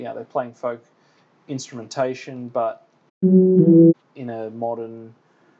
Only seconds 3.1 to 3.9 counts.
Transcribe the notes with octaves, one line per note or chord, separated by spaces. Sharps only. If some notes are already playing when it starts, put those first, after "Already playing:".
F#3
E3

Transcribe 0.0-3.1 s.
You know, they're playing folk instrumentation, but